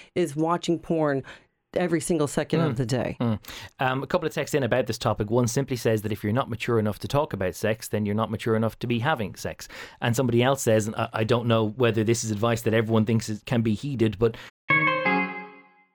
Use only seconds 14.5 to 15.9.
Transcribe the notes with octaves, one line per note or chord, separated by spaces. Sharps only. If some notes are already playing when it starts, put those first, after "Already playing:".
D#3 C#5
C5
F#3 C#4 G#4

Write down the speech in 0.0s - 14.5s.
is watching porn every single second of the day. Um, a couple of texts in about this topic. One simply says that if you're not mature enough to talk about sex, then you're not mature enough to be having sex. And somebody else says, and I, I don't know whether this is advice that everyone thinks is, can be heeded, but